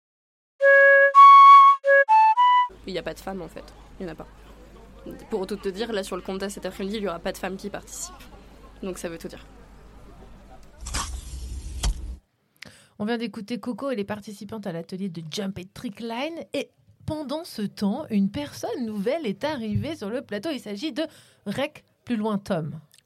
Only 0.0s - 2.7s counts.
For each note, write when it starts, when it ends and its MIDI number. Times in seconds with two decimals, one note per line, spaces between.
0.61 1.06 73
1.15 1.70 85
1.85 2.02 73
2.08 2.32 81
2.37 2.61 83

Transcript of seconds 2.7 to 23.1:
Il n'y a pas de femmes en fait. Il n'y en a pas. Pour tout te dire, là sur le contest cet après-midi, il n'y aura pas de femmes qui participent. Donc ça veut tout dire. On vient d'écouter Coco et les participantes à l'atelier de Jump et Trickline. Et pendant ce temps, une personne nouvelle est arrivée sur le plateau. Il s'agit de Rec, plus loin Tom.